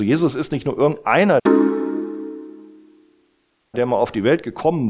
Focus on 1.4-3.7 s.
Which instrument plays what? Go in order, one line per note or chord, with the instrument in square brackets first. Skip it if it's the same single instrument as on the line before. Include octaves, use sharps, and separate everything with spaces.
[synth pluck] G#3 C#4 D#4 F4 F#4 A4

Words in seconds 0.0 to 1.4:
Jesus ist nicht nur irgendeiner,